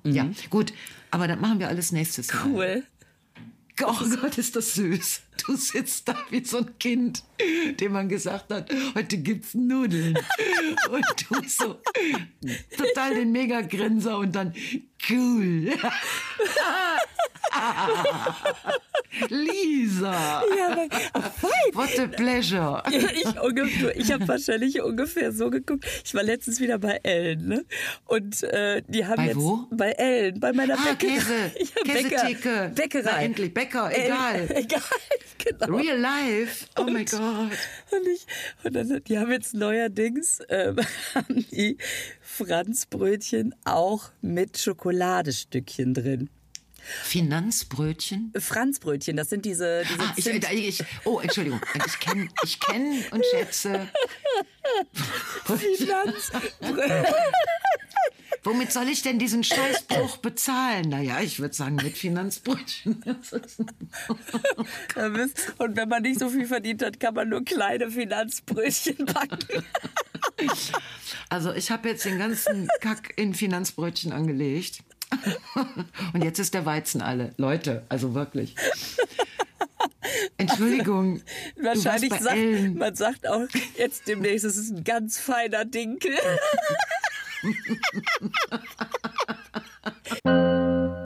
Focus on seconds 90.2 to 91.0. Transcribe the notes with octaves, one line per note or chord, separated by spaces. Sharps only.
F2 C4 C5 D#5 F#6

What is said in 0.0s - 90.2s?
Ja, gut. Aber das machen wir alles nächstes Mal. Cool. Oh Gott, ist das süß. Du sitzt da wie so ein Kind, dem man gesagt hat, heute gibt's Nudeln. Und du so total den Mega-Grinser und dann cool. Lisa, Ja, aber, fein. what a pleasure. Ich, ungefähr, ich habe wahrscheinlich ungefähr so geguckt. Ich war letztens wieder bei Ellen, ne? Und äh, die haben Bei jetzt wo? bei Ellen, bei meiner Ah, Bäckerei. Käse, Ja, Bäcker- Käsetheke. Bäckerei. Na, endlich, Bäcker, Ellen- egal. Genau. Real life? Oh mein Gott. Und, ich, und dann, die haben jetzt neuerdings, ähm, haben die Franzbrötchen auch mit Schokoladestückchen drin. Finanzbrötchen? Franzbrötchen, das sind diese, diese Ah, ich, Zimt- ich, oh, Entschuldigung. Ich kenne ich kenn und schätze. Finanzbrötchen. Womit soll ich denn diesen Scheißbruch bezahlen? Naja, ich würde sagen mit Finanzbrötchen. Und wenn man nicht so viel verdient hat, kann man nur kleine Finanzbrötchen backen. Also ich habe jetzt den ganzen Kack in Finanzbrötchen angelegt. Und jetzt ist der Weizen alle. Leute, also wirklich. Entschuldigung. du warst Wahrscheinlich bei sagt Ellen. man sagt auch jetzt demnächst, es ist ein ganz feiner Dinkel.